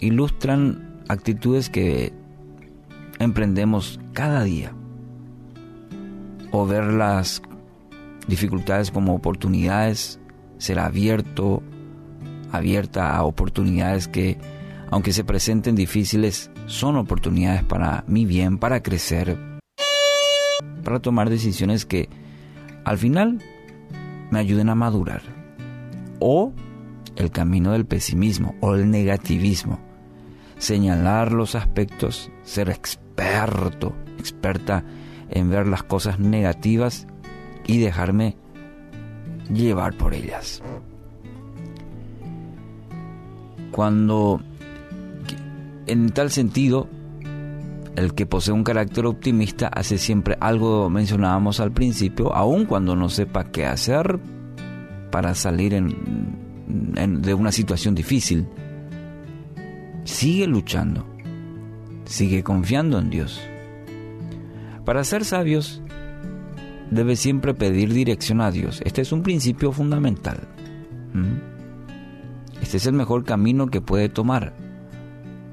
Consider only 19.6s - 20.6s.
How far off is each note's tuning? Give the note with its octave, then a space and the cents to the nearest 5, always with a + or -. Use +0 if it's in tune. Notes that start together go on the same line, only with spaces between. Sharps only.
D5 -40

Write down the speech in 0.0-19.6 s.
ilustran actitudes que emprendemos cada día. O ver las dificultades como oportunidades, ser abierto, abierta a oportunidades que aunque se presenten difíciles, son oportunidades para mi bien, para crecer,